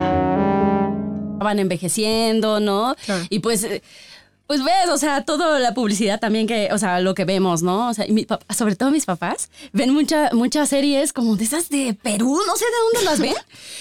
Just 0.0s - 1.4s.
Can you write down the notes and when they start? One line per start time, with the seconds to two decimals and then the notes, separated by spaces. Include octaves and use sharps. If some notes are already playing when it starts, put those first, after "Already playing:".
Already playing: F#2 D#3 F#3
0.12 F#2
0.36 G3 G#3
0.61 G#3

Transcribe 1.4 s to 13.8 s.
van envejeciendo, ¿no? Claro. Y pues... Pues ves, o sea, toda la publicidad también que, o sea, lo que vemos, ¿no? O sea, y mi papá- sobre todo mis papás ven mucha, muchas series como de esas de Perú, no sé de dónde las ven.